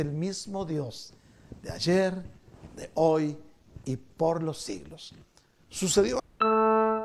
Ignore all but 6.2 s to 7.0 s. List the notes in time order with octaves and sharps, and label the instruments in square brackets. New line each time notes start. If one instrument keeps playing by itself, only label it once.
[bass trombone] A3 [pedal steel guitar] E6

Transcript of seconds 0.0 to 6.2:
el mismo Dios de ayer, de hoy y por los siglos. Sucedió